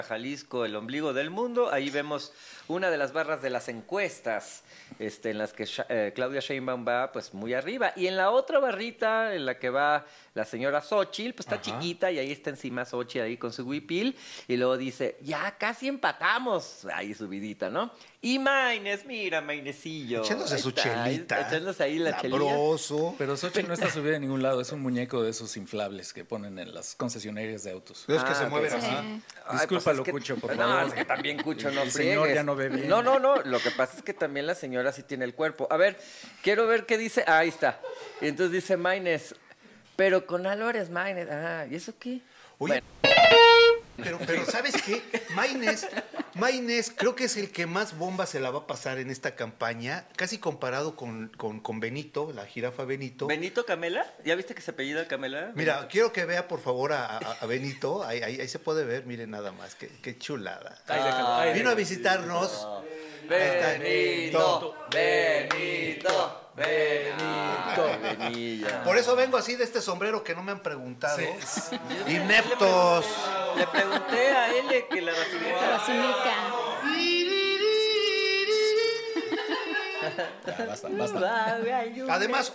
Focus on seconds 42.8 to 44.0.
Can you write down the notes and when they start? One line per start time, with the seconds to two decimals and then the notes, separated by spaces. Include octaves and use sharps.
43.04 C#5
43.11 E5
43.18 F5
43.24 E5
43.31 A#4